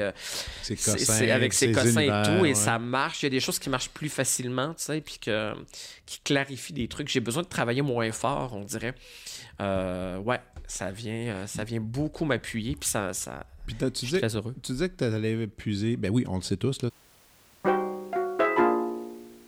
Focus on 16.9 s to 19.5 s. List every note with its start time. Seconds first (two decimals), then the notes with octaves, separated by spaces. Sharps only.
17.65 G3 D#4 F#4 C5 G5
18.13 F#4 F5
18.39 E4 G#4 C5 E5
18.56 A#3 D4 F4 G#4 A5 B5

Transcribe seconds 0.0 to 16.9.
euh, Ses cossins, avec ses, cossins et tout, et ça marche. Il y a des choses qui marchent plus facilement, tu sais, puis que, qui clarifient des trucs. J'ai besoin de travailler moins fort, on dirait. Euh, ouais, ça vient, ça vient beaucoup m'appuyer, puis ça, ça, Puis tu disais, très heureux. tu disais que tu allais puiser. Ben oui, on le sait tous, là.